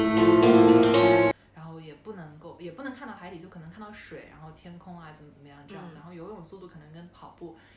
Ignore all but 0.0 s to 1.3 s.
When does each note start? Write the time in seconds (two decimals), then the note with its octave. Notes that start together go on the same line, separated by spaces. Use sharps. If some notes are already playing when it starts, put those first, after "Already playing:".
Already playing: A2 A3
0.17 F3
0.42 A2 A#3
0.68 A2
0.83 C4
0.94 F3 C#4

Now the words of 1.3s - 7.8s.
然后也不能够也不能看到海底，就可能看到水，然后天空啊怎么怎么样这样子，嗯然后游泳速度可能跟跑步